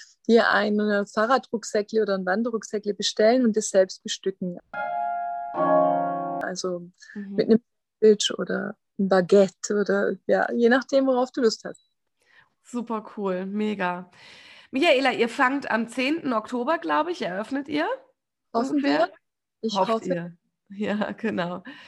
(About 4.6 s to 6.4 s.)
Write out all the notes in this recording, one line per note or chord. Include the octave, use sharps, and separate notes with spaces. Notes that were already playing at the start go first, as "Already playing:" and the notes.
F5 G#5
D#3 F3 C#4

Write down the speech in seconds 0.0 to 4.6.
dir ein Fahrradrucksäckle oder ein Wanderrucksäckle bestellen und das selbst bestücken.